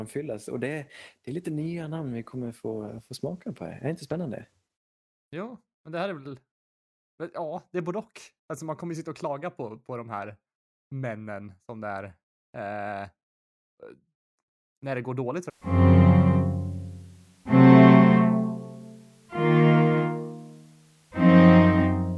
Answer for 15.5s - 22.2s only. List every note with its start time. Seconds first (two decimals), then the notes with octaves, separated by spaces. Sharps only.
15.66 F#2 C#3 F3 C4
17.49 C3 F#3 A3 C4
19.33 D#3 A#3 F4
21.16 F#2 F3 C4 D#4